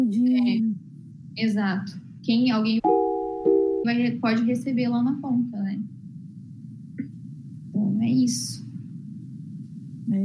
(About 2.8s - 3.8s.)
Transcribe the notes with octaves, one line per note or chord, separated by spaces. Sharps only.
E4 G4 A#4 F#5 G#5
E4 G4 A#4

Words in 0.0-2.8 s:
de. É, exato. Quem alguém